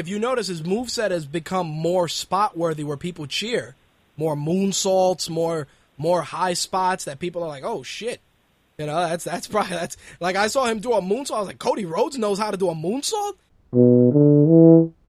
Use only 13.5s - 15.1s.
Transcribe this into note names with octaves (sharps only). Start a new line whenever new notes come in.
B2
D3
E3